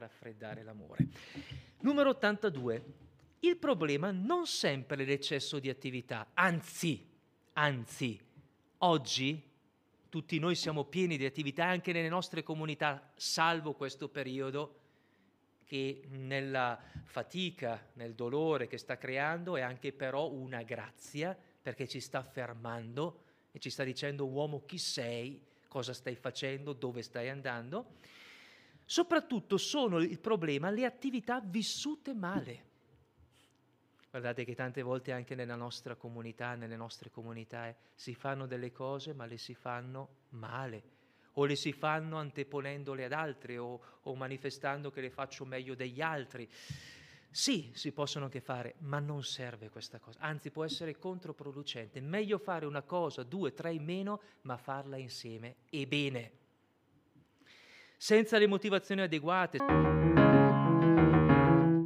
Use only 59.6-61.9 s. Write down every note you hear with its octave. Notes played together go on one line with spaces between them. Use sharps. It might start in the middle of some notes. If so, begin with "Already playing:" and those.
Already playing: C#4
D#2
D#2
E3
C#3 G#3
C#3
C#3
E3
E3
D#2
D#2
C#3
E3
E3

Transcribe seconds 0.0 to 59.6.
raffreddare l'amore. Numero 82. Il problema non sempre è l'eccesso di attività, anzi, anzi, oggi tutti noi siamo pieni di attività anche nelle nostre comunità, salvo questo periodo che nella fatica, nel dolore che sta creando è anche però una grazia perché ci sta fermando e ci sta dicendo uomo chi sei, cosa stai facendo, dove stai andando. Soprattutto sono il problema le attività vissute male. Guardate che tante volte anche nella nostra comunità, nelle nostre comunità, eh, si fanno delle cose ma le si fanno male o le si fanno anteponendole ad altri o, o manifestando che le faccio meglio degli altri. Sì, si possono anche fare, ma non serve questa cosa, anzi può essere controproducente. Meglio fare una cosa, due, tre in meno, ma farla insieme e bene. Senza le motivazioni adeguate,